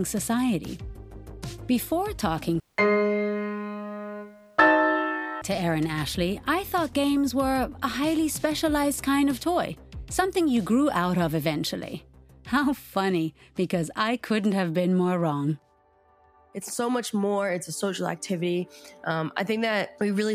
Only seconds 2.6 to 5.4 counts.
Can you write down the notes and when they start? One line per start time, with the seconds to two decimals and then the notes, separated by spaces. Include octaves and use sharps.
2.78 G#3 D#5 C7
4.58 D#4 F#4 C5 A5 E6 A6